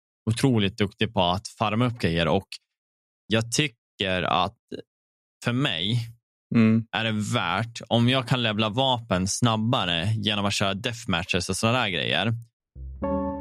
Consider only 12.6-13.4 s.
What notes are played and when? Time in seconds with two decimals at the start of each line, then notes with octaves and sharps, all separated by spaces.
12.76 C2
13.02 D#2 G3 C#4 C#5 A5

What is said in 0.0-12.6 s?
otroligt duktig på att farma upp grejer och jag tycker att för mig Mm. är det värt, om jag kan levla vapen snabbare genom att köra deathmatches och sådana där grejer,